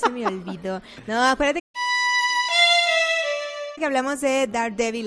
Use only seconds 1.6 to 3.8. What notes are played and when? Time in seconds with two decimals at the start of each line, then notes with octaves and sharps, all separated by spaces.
1.76 B5
2.51 F5
2.88 E5
3.25 D5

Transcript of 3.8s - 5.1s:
que hablamos de Daredevil,